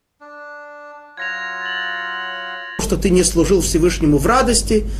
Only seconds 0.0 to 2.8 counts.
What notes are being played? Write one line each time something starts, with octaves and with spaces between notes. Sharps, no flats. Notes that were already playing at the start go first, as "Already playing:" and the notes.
D4
F#3 F4 F#5 G#6 A#6 F7
A6 F#7